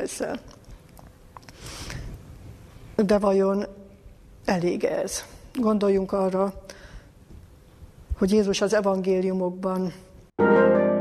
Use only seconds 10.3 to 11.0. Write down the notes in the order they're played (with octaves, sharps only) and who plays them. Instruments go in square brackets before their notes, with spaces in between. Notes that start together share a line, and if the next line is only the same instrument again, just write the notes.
[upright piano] G2 F3 G#3 C4 G4 [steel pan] A#4
[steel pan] A#4
C5
D5